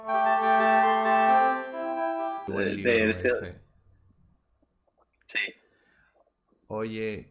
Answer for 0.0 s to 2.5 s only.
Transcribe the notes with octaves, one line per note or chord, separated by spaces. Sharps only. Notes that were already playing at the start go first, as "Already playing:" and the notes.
Already playing: A3
G5
G4
A5
A3
G5
G4 A5
A3 C6
G4 A5
C4 G5
C4
E4
E4
G4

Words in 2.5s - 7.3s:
buen libro. Sí. Oye,